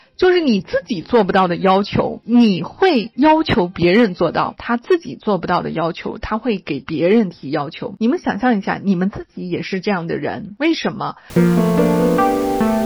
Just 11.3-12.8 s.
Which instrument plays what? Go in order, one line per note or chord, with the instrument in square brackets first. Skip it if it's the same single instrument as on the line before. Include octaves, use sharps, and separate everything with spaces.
[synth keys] F3 [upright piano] A#3
[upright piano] A3
[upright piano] A#3 [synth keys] D4
[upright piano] B3
[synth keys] G4
A3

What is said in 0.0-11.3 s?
就是你自己做不到的要求，你会要求别人做到；他自己做不到的要求，他会给别人提要求。你们想象一下，你们自己也是这样的人，为什么？